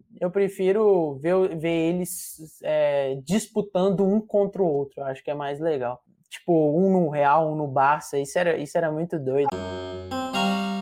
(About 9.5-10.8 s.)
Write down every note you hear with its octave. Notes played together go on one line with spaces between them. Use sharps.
F#2
C4
G3 F5 A#5 C#6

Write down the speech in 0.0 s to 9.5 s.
eu prefiro ver, ver eles é, disputando um contra o outro. Eu acho que é mais legal. Tipo, um no Real, um no Barça, isso era, isso era muito doido.